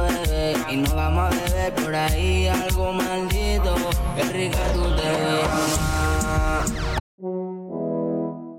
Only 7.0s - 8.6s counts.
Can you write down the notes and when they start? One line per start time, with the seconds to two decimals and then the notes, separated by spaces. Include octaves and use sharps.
7.21 F#3
7.68 E2 E3 G3 G#3 B3 E4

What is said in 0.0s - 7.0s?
bebé Y nos vamos a beber por ahí algo maldito Qué rica tú te ves, mamá